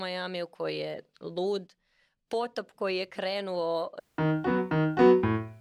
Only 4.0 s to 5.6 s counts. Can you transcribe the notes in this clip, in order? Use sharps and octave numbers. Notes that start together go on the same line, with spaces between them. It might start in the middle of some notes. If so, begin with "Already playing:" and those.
D#3
F#3 B3 F#4
D#3
F#3 B3 F#4
A2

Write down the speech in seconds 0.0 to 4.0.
Majamiju koji je lud, potop koji je krenuo